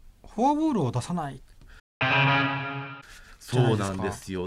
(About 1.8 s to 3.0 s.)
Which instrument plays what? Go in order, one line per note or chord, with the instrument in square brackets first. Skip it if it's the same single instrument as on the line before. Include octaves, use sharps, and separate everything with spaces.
[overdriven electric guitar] C3
C#3
C#3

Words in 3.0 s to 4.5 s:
そうなんですよ。